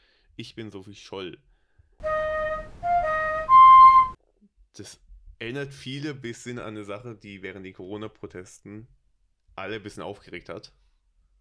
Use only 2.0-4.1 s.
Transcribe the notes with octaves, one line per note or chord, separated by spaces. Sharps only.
D#5
F5
D#5
C6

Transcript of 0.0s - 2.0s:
Ich bin Sophie Scholl,